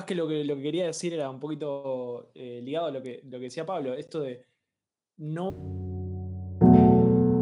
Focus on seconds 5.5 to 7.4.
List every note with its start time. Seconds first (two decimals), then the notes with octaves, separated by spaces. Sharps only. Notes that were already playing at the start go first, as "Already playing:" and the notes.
Already playing: F#2 D3 F#3
6.61 E2 B2 F#3 A3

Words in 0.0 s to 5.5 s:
que lo, que lo que quería decir era un poquito eh, ligado a lo que, lo que decía Pablo, esto de no